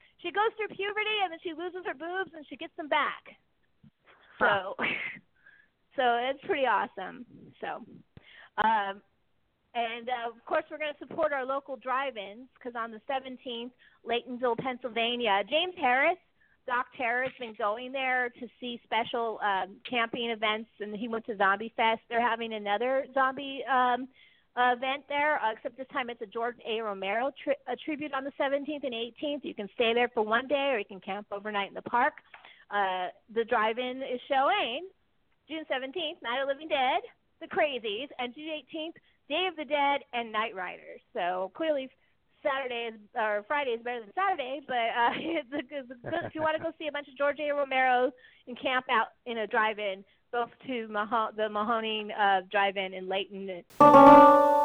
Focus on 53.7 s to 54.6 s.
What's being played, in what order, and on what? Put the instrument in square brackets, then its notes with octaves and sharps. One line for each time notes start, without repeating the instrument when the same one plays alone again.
[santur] D4
C#4
D4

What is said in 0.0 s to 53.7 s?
she goes through puberty and then she loses her boobs and she gets them back. So, so it's pretty awesome. So, um, and uh, of course, we're going to support our local drive-ins because on the 17th, Laytonville, Pennsylvania, James Harris, Doc Terror, has been going there to see special um, camping events, and he went to Zombie Fest. They're having another zombie um, event there, uh, except this time it's a George A. Romero tri- a tribute on the 17th and 18th. You can stay there for one day, or you can camp overnight in the park. Uh, the drive-in is showing June 17th, Night of Living Dead, The Crazies, and June 18th, Day of the Dead and Knightriders. So clearly, Saturday is or Friday is better than Saturday, but uh, it's a, it's a good, if you want to go see a bunch of George A. Romero and camp out in a drive-in, go to Maho- the Mahoning uh, Drive-In in Layton,